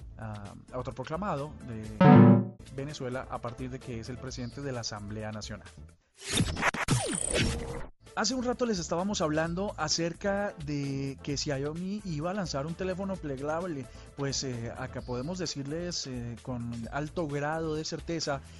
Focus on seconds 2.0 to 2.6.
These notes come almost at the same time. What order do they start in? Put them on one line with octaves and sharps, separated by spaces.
F#3 D3 B3 G3 A#2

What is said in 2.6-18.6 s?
Venezuela a partir de que es el presidente de la Asamblea Nacional. you Hace un rato les estábamos hablando acerca de que Xiaomi iba a lanzar un teléfono plegable. Pues eh, acá podemos decirles eh, con alto grado de certeza